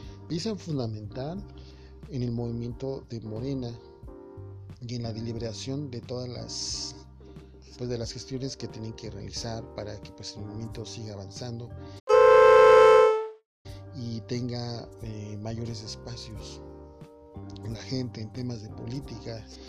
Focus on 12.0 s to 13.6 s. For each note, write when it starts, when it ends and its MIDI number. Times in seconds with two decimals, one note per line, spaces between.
12.10 13.34 69
12.10 13.06 71
12.10 13.10 72